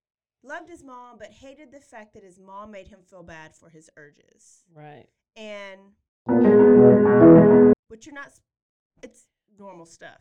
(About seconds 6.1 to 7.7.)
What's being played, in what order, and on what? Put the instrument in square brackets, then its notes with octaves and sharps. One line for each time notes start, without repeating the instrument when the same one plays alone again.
[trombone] A#2 [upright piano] B3
[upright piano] G#3
B3
[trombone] B2 [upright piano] G#3
[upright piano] G#3
B2
[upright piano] B2 [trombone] E3
[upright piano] G#3
B3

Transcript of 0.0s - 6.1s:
loved his mom, but hated the fact that his mom made him feel bad for his urges. Right. And,